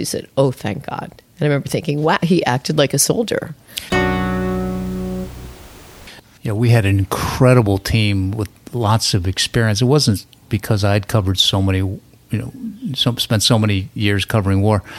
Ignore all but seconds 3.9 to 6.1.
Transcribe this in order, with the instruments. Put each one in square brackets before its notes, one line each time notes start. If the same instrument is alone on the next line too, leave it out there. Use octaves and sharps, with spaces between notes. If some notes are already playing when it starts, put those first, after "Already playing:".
[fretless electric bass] B1 [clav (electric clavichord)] F#2 D4 [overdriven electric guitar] F#3 [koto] F#4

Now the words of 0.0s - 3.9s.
You said, oh, thank God. And I remember thinking, wow, he acted like a soldier.